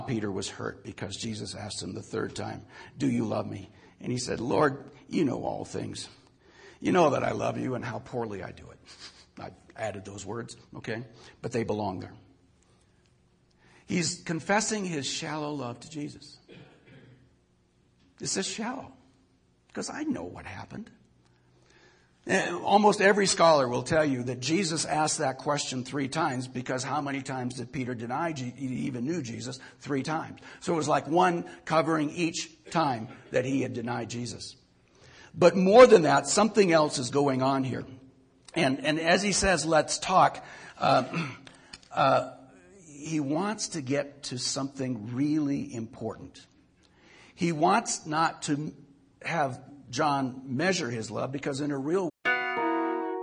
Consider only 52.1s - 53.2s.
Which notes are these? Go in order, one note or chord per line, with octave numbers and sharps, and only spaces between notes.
B3 F#4 F5 F#5 F#6
E4 F#4 A#4